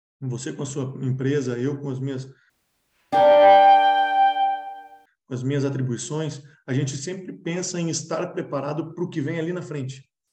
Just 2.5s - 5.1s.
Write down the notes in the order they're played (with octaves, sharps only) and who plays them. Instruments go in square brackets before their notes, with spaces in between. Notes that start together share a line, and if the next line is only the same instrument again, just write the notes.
[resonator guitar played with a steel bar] D4 A#4 [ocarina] G5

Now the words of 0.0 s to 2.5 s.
você com a sua empresa, eu com as minhas